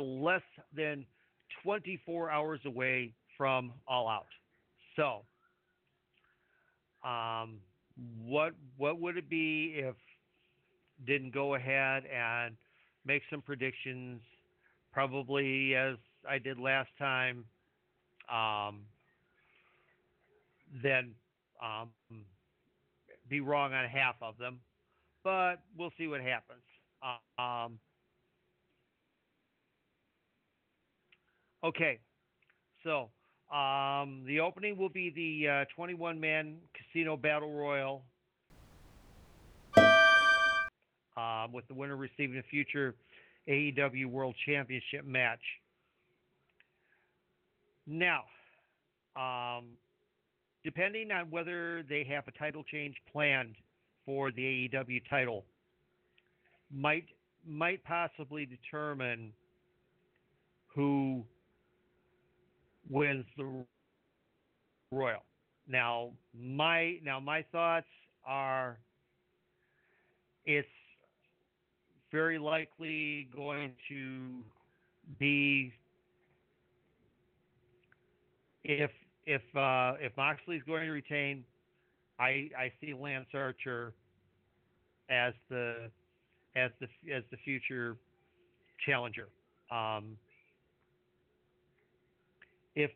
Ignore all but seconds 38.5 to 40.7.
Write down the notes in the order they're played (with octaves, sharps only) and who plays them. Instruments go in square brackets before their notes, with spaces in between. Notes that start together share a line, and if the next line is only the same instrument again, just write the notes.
[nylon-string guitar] E5 [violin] D6 G6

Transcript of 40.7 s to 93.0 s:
um, with the winner receiving a future AEW World Championship match. Now, um, depending on whether they have a title change planned for the AEW title, might might possibly determine who wins the Royal. Now, my now my thoughts are it's very likely going to be if if uh, if Moxley is going to retain, I I see Lance Archer as the as the as the future challenger. Um, if